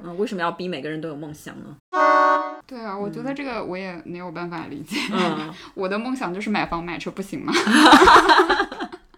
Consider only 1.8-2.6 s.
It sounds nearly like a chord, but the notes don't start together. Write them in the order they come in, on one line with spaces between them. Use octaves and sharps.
F#4 D#4 D4